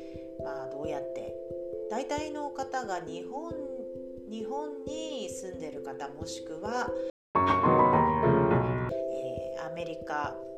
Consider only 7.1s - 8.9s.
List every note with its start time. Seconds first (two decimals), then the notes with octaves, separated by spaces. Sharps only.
7.35 F#2 C#6
7.50 C#6
7.63 D#3 F#3 B3 D#4 C6
7.79 B5
7.93 D#2 A#5
8.23 C#3 F3 A3
8.51 B1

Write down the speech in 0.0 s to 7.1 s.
まあ、どうやって大体の方が日本日本に住んでる方もしくは、